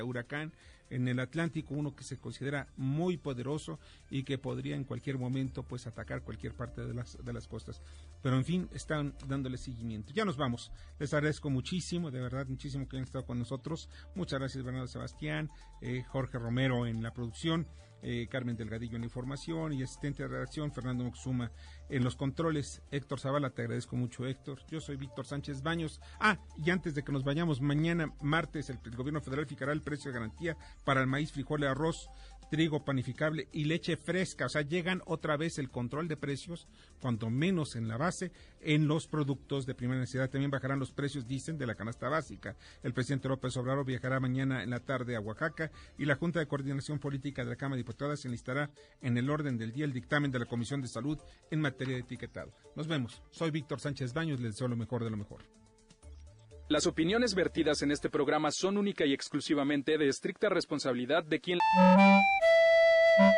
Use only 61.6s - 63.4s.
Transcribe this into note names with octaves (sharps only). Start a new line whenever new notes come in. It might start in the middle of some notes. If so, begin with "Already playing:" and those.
Already playing: A5
F#3
G3 G5
E5
G3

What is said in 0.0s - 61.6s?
huracán en el Atlántico, uno que se considera muy poderoso y que podría en cualquier momento pues atacar cualquier parte de las, de las costas. Pero en fin, están dándole seguimiento. Ya nos vamos. Les agradezco muchísimo, de verdad, muchísimo que hayan estado con nosotros. Muchas gracias Bernardo Sebastián, eh, Jorge Romero en la producción. Eh, Carmen Delgadillo en la información y asistente de redacción Fernando Moxuma en los controles. Héctor Zavala, te agradezco mucho, Héctor. Yo soy Víctor Sánchez Baños. Ah, y antes de que nos vayamos, mañana, martes, el, el gobierno federal fijará el precio de garantía para el maíz, frijol arroz trigo panificable y leche fresca. O sea, llegan otra vez el control de precios, cuanto menos en la base, en los productos de primera necesidad. También bajarán los precios, dicen, de la canasta básica. El presidente López Obrador viajará mañana en la tarde a Oaxaca y la Junta de Coordinación Política de la Cámara de Diputados enlistará en el orden del día el dictamen de la Comisión de Salud en materia de etiquetado. Nos vemos. Soy Víctor Sánchez Baños, les deseo lo mejor de lo mejor. Las opiniones vertidas en este programa son única y exclusivamente de estricta responsabilidad de quien